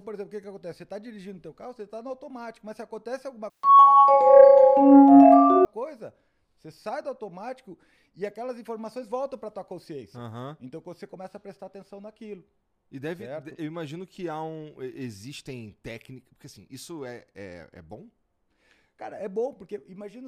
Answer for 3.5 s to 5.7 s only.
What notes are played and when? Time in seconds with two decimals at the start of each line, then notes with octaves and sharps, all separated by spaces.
3.63 C#6
3.79 G#5
4.08 C#5
4.21 C5
4.43 C5
4.58 G#5
4.77 C#4
5.08 F5
5.20 E5
5.32 D6
5.50 F#4